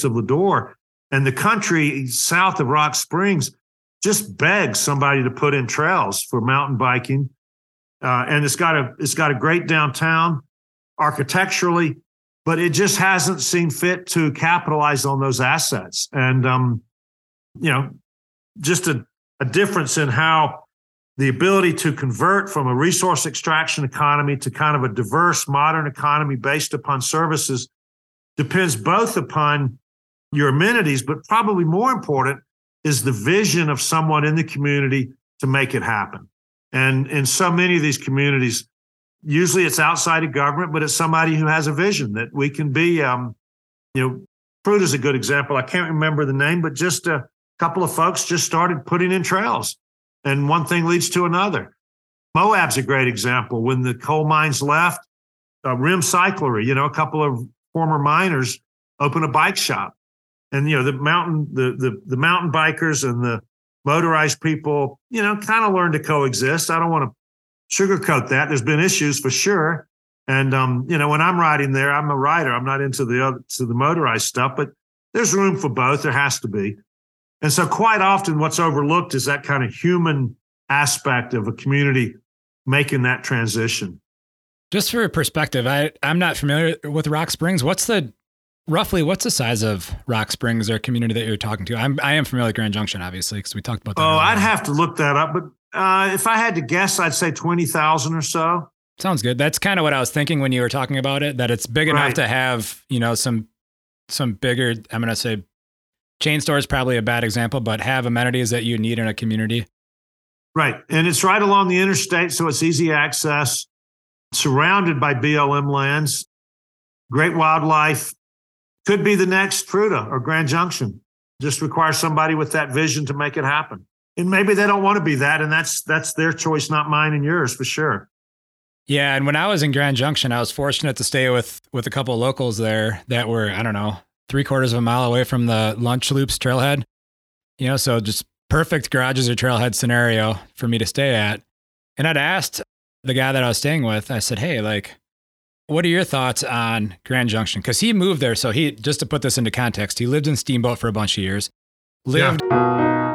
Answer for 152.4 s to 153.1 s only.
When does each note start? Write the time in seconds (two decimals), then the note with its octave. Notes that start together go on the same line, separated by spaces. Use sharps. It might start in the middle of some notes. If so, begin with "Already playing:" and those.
Already playing: F#4 A#4
152.50 B2 F4
152.78 D#4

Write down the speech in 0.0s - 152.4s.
of Lodore, and the country south of Rock Springs just begs somebody to put in trails for mountain biking uh, and it's got a it's got a great downtown architecturally, but it just hasn't seen fit to capitalize on those assets. And um, you know, just a, a difference in how the ability to convert from a resource extraction economy to kind of a diverse modern economy based upon services depends both upon your amenities, but probably more important is the vision of someone in the community to make it happen. And in so many of these communities, usually it's outside of government, but it's somebody who has a vision that we can be. Um, you know, Fruita is a good example. I can't remember the name, but just a couple of folks just started putting in trails, and one thing leads to another. Moab's a great example. When the coal mines left, Rim Cyclery, you know, a couple of former miners opened a bike shop, and you know the mountain the the the mountain bikers and the motorized people, you know, kind of learn to coexist. I don't want to sugarcoat that. There's been issues for sure. And um, you know, when I'm riding there, I'm a rider. I'm not into the other to the motorized stuff, but there's room for both. There has to be. And so quite often what's overlooked is that kind of human aspect of a community making that transition. Just for perspective, I, I'm not familiar with Rock Springs. What's the roughly what's the size of Rock Springs or community that you're talking to? I'm I am familiar with Grand Junction, obviously, because we talked about that. Oh, earlier. I'd have to look that up, but uh, if I had to guess, I'd say twenty thousand or so. Sounds good. That's kind of what I was thinking when you were talking about it. That it's big enough right. to have you know some some bigger. I'm going to say chain store is probably a bad example, but have amenities that you need in a community. Right, and it's right along the interstate, so it's easy access. Surrounded by BLM lands, great wildlife, could be the next Fruita or Grand Junction. Just requires somebody with that vision to make it happen. And maybe they don't want to be that, and that's that's their choice, not mine and yours for sure. Yeah, and when I was in Grand Junction, I was fortunate to stay with with a couple of locals there that were I don't know three quarters of a mile away from the Lunch Loops trailhead. You know, so just perfect garages or trailhead scenario for me to stay at. And I'd asked the guy that I was staying with, I said, "Hey, like, what are your thoughts on Grand Junction? Because he moved there. So he, just to put this into context, he lived in Steamboat for a bunch of years, lived